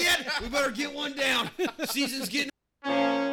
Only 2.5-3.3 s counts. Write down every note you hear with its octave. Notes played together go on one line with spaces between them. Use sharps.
A#2 F3 A#3 C#4